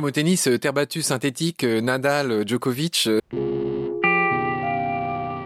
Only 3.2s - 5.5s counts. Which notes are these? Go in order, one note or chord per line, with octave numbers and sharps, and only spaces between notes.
C#2 C3 F4 G#4
F3 G4
F#1 B2 D#3
F5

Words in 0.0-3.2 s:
au tennis, euh, terre battue synthétique, euh, Nadal, euh, Djokovic.